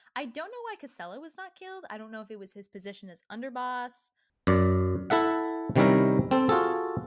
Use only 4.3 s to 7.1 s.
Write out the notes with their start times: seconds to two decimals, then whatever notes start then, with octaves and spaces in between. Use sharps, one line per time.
4.47 F#2 D5
5.10 E4 A4 E5 F#5
5.76 C3 D#3 G3 C#4 E4 A#4
6.31 C4 A4
6.49 F4 F#4 G#4 A4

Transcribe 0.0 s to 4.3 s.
I don't know why Casella was not killed. I don't know if it was his position as underboss